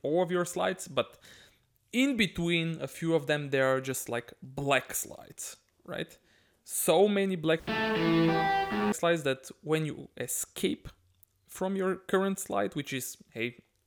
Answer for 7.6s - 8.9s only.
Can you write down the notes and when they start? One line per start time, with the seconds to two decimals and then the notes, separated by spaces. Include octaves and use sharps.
7.69 A3
7.96 E3
8.29 G4
8.72 G#2